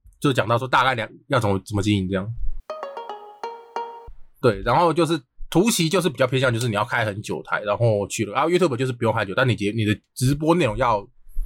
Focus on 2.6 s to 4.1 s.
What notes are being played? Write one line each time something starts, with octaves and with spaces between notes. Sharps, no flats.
D#5
C#5
A#4
G#4
A#4
A#4